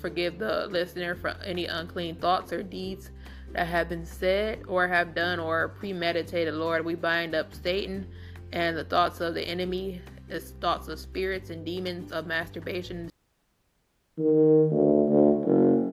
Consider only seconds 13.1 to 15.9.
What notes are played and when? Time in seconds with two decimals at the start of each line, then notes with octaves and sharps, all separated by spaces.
14.19 D#3
14.71 D2
15.08 D2
15.45 F#1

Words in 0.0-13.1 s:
Forgive the listener for any unclean thoughts or deeds that have been said or have done or premeditated. Lord, we bind up Satan and the thoughts of the enemy, the thoughts of spirits and demons of masturbation and